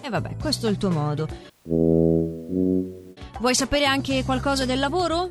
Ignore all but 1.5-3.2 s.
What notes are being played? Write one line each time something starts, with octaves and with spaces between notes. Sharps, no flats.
E2
F#2